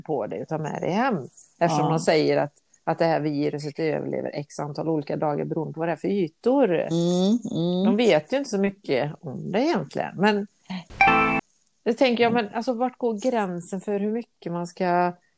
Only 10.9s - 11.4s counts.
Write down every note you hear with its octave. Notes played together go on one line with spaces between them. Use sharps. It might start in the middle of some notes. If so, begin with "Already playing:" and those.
G5
E3 A3 C4 A4 A5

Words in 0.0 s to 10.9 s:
på dig och tar med dig hem. Eftersom Ja. de säger att, att det här viruset överlever x antal olika dagar beroende på vad det är för ytor. Mm. Mm. De vet ju inte så mycket om det egentligen. Men